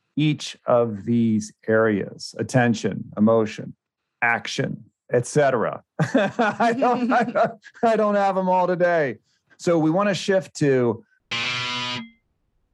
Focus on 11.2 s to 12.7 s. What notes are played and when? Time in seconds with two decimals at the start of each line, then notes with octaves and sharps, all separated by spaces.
11.32 A#2
11.43 B2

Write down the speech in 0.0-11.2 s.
each of these areas attention emotion action etc I, don't, I, don't, I don't have them all today. So we want to shift to